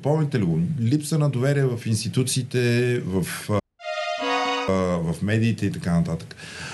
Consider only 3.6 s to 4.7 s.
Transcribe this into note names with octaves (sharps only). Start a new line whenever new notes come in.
D#5 F5
C#4 B4 C#5 F#5 A#5 D#6